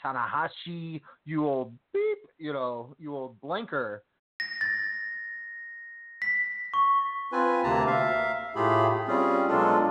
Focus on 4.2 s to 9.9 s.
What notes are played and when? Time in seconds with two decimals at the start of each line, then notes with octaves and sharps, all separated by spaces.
4.40 A#6
4.61 A6
6.22 B6
6.74 C#6
7.32 C4 F4 B4 G#5
7.64 D2 C3 A#3 A5 A#5
7.87 E5 F5
8.55 A2 A3 F4 G4 G#4 B5
9.08 G3 C4 C#4 F4 G#4
9.48 B2 F#3 G#3 D4 F4 A4